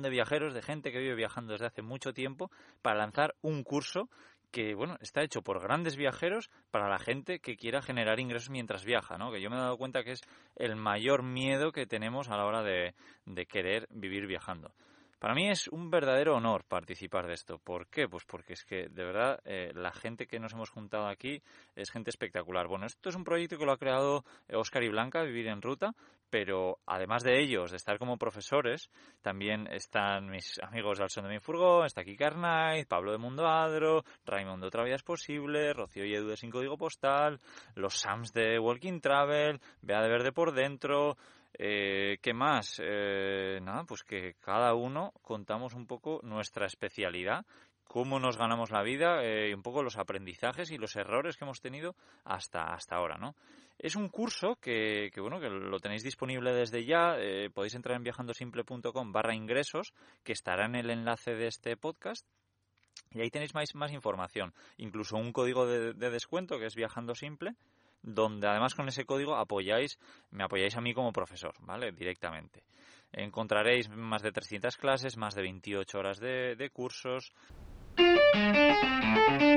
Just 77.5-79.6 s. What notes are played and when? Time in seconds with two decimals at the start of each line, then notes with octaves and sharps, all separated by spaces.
77.98 F4
78.16 D5
78.34 G#3
78.54 D4
78.69 G#4
78.82 C4
79.02 A2
79.15 A4
79.28 C#3
79.40 D4